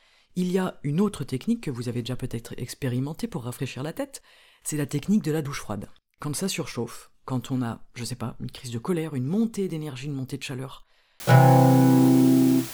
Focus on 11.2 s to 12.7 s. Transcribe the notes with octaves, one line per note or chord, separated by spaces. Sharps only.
C3 E3 F#3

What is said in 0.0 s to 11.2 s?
Il y a une autre technique que vous avez déjà peut-être expérimentée pour rafraîchir la tête, c'est la technique de la douche froide. Quand ça surchauffe, quand on a, je sais pas, une crise de colère, une montée d'énergie, une montée de chaleur,